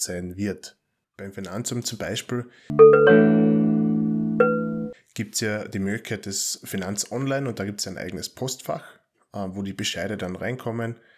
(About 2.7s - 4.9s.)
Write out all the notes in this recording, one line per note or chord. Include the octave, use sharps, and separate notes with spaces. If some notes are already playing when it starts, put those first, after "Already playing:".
Already playing: D3 A3
A4
B4
E3 A3 D4 F#4 C#5
B4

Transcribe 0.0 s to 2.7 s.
sein wird. Beim Finanzamt zum Beispiel